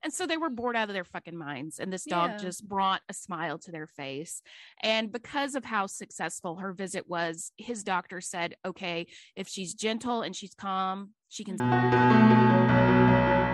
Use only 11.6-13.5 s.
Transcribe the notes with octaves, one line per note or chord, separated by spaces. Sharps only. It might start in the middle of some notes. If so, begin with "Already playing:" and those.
Already playing: B2
F#4
B2
A3
B2
F#3
B1
B2
B1
F#3